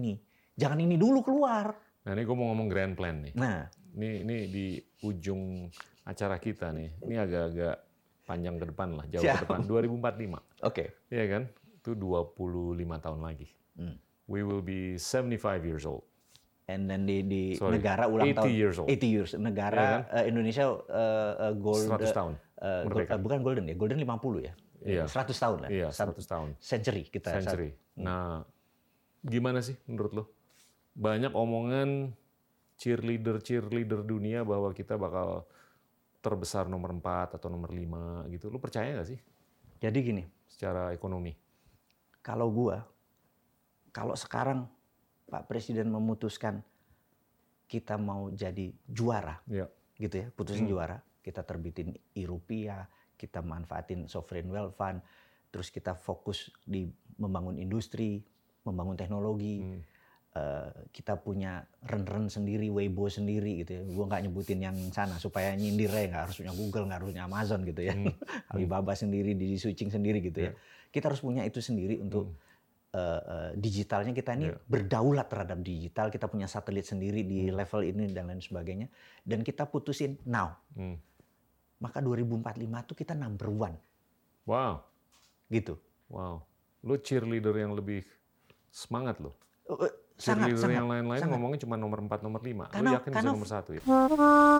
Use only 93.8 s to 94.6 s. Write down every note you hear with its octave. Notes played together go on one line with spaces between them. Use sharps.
C4
D#4
D4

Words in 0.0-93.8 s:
ini? Jangan ini dulu keluar. Nah ini gue mau ngomong grand plan nih. Nah, ini ini di ujung acara kita nih. Ini agak-agak panjang ke depan lah, jauh Siap. ke depan. 2045. Oke. Okay. Iya kan? Itu 25 tahun lagi. Hmm. We will be 75 years old. And then di, di Sorry, negara ulang 80 tahun years old. 80 years. Negara yeah, kan? uh, Indonesia uh, uh, gold 100 tahun. Uh, gold, uh, bukan golden ya, golden 50 ya. Iya. 100 tahun lah. Iya, 100 tahun. Century kita. Century. Saat, nah, gimana sih menurut lo? Banyak omongan cheerleader-cheerleader dunia bahwa kita bakal terbesar nomor 4 atau nomor 5 gitu. Lu percaya nggak sih? Jadi gini. Secara ekonomi. Kalau gua, kalau sekarang Pak Presiden memutuskan kita mau jadi juara, ya. gitu ya, putusin hmm. juara, kita terbitin i rupiah, kita manfaatin sovereign wealth fund, terus kita fokus di membangun industri, membangun teknologi, hmm. Uh, kita punya ren-ren sendiri, Weibo sendiri gitu ya. Gue nggak nyebutin yang sana supaya nyindir ya, nggak harus punya Google, nggak harus punya Amazon gitu ya. Hmm. Alibaba sendiri, di switching sendiri gitu ya. ya. Kita harus punya itu sendiri untuk hmm uh, digitalnya kita ini yeah. berdaulat terhadap digital, kita punya satelit sendiri di hmm. level ini dan lain sebagainya, dan kita putusin now. Hmm. Maka 2045 itu kita number one. Wow. Gitu. Wow. Lu cheerleader yang lebih semangat lo. Uh, cheerleader sangat, yang lain-lain ngomongnya cuma nomor 4, nomor 5. Karena, lu yakin karena, bisa nomor satu ya?